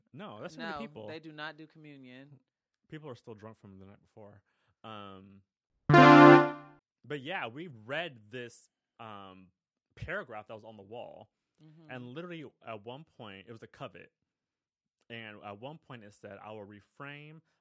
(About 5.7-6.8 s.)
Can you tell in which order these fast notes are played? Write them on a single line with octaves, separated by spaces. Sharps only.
D3 F4 C4 D4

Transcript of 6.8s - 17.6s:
but yeah, we read this um, paragraph that was on the wall, Mm-hmm. and literally at one point it was a covet, and at one point it said, "I will refrain